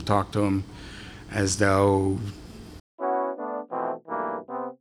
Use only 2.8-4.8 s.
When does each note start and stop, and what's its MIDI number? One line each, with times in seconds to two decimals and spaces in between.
3.00 3.31 59
3.00 3.31 61
3.00 3.31 64
3.00 3.31 66
3.37 3.59 57
3.37 3.59 59
3.37 3.59 62
3.70 3.93 47
3.70 3.93 52
3.70 3.93 53
3.70 3.93 57
3.70 3.93 60
4.08 4.39 35
4.08 4.39 43
4.08 4.39 52
4.08 4.39 57
4.08 4.39 58
4.49 4.68 48
4.49 4.68 59
4.49 4.68 60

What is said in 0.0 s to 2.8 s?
Talk to them as though